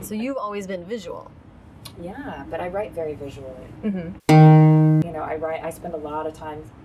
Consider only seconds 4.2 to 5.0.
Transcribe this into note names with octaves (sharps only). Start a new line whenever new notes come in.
D#3